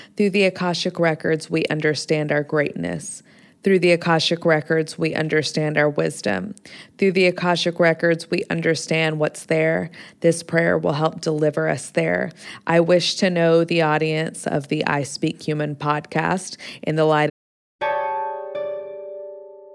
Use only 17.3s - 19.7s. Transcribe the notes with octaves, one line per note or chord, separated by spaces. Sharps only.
G4 G#4 C#5 D5 A5
D5